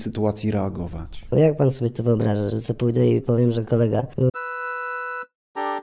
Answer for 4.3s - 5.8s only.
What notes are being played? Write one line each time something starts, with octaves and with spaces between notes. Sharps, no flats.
B4 E6
D4 G4 A4 A#5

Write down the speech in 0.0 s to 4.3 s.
sytuacji reagować. No jak pan sobie to wyobraża, że co pójdę i powiem, że kolega był